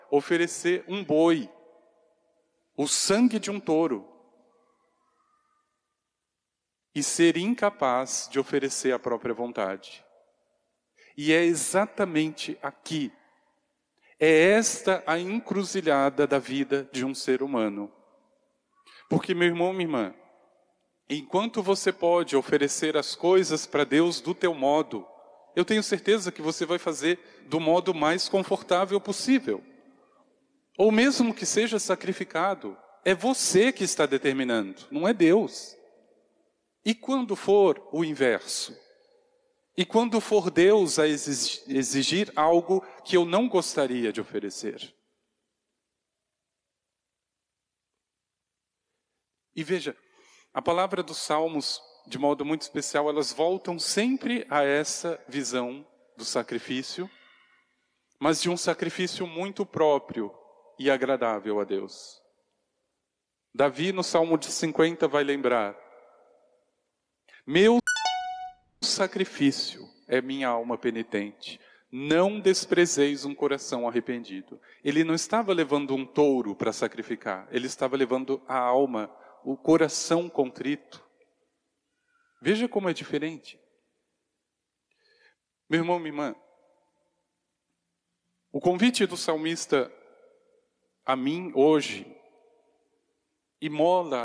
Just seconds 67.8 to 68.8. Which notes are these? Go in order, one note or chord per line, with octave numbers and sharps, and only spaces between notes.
F#6
A5
F#5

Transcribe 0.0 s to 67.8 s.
oferecer um boi, o sangue de um touro, e ser incapaz de oferecer a própria vontade. E é exatamente aqui, é esta a encruzilhada da vida de um ser humano. Porque, meu irmão, minha irmã, enquanto você pode oferecer as coisas para Deus do teu modo, eu tenho certeza que você vai fazer do modo mais confortável possível. Ou mesmo que seja sacrificado, é você que está determinando, não é Deus. E quando for o inverso? E quando for Deus a exigir algo que eu não gostaria de oferecer? E veja, a palavra dos Salmos de modo muito especial, elas voltam sempre a essa visão do sacrifício, mas de um sacrifício muito próprio e agradável a Deus. Davi, no Salmo de 50, vai lembrar: Meu